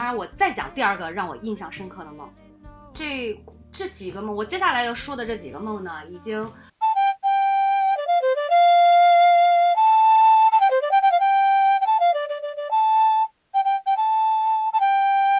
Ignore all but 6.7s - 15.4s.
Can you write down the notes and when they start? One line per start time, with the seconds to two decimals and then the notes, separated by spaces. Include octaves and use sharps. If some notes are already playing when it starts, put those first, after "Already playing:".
6.81 A5
6.95 G5
7.23 G5
7.97 D5
8.07 F5
8.21 C5
8.36 D5
8.50 F5
9.76 A5
10.52 A5
10.60 G5
10.70 C5
10.81 D5
10.91 G5
11.02 G5
11.11 F5
11.20 G5
11.81 G5
11.86 A5
12.00 F5
12.14 D5
12.29 D5
12.42 D5
12.56 D5
12.71 A5
13.54 G5
13.65 G5
13.86 G5
13.97 A5
14.73 A5
14.80 G5